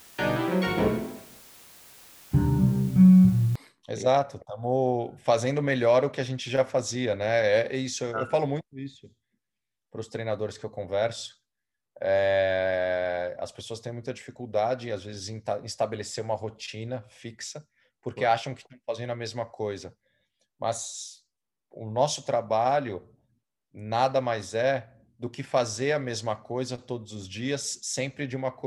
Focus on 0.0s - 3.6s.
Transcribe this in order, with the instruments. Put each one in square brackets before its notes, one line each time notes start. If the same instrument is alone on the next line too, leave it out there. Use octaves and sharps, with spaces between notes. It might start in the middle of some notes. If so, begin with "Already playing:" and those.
[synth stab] G1 B2 D4 D#4 G#5 G6
E4 G4
F3 F#3
G#1 F#4 A#4 C#6
B1 F2 G#2 C3 E3 A3
[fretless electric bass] D#2 C3 G3 D4
C3 G3
F#3
A#2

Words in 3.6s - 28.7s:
Exato. Estamos fazendo melhor o que a gente já fazia, né? É, é isso. Eu, eu falo muito isso para os treinadores que eu converso. É, as pessoas têm muita dificuldade, às vezes, em, em estabelecer uma rotina fixa, porque acham que estão fazendo a mesma coisa. Mas o nosso trabalho nada mais é do que fazer a mesma coisa todos os dias, sempre de uma,